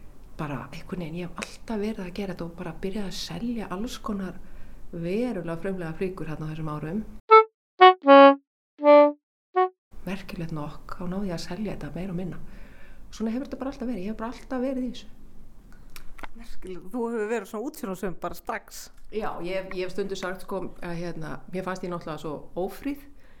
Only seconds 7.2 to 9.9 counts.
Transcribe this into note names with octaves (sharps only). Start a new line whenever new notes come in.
A4
F#4
C#4
D4
F#4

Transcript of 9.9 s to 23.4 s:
merkilegt nokk. Og náði ég að selja þetta meira og minna. Svona hefur þetta bara alltaf verið, ég hef bara alltaf verið í þessu merkilegt. Þú hefur verið svona útfjóðsum bara strax. Já, ég, ég hef stundu sagt sko að hérna, mér fannst ég náttúrulega svo ófríð